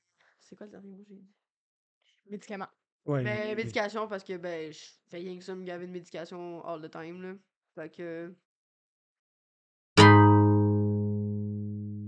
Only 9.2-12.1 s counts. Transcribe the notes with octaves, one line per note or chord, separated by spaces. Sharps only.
G#2 D#4 B5 C6